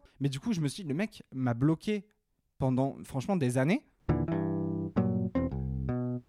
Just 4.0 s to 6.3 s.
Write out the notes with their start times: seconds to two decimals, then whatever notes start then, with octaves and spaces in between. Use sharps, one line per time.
4.09 D#2 A#2 D3 E3
4.28 G2 E3
4.96 G2 A#2 F#3
5.35 E1 E2 C4
5.51 C2
5.89 B2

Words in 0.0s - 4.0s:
Mais du coup, je me suis dit, le mec m'a bloqué pendant, franchement, des années.